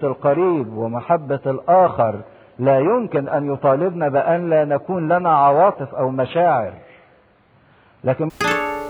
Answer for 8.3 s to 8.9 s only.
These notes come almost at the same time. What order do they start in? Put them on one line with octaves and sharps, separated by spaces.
G#4 D4 A4 C#5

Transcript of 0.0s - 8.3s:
القريب ومحبة الآخر لا يمكن أن يطالبنا بأن لا نكون لنا عواطف أو مشاعر. لكن